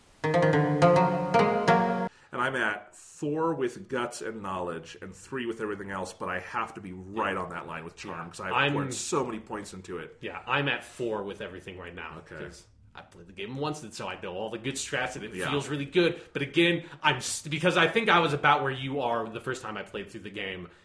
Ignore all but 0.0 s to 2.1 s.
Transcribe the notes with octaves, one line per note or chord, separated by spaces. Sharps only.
D#3
F3
D#3
D3
F3
F#3
A#3
G#3
F#3 A#3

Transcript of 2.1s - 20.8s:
And I'm at four with guts and knowledge, and three with everything else. But I have to be right on that line with charm because I've I'm- poured so many points into it. Yeah, I'm at four with everything right now. Okay. because I played the game once, and so I know all the good strats, and it Yeah. feels really good. But again, I'm st- because I think I was about where you are the first time I played through the game,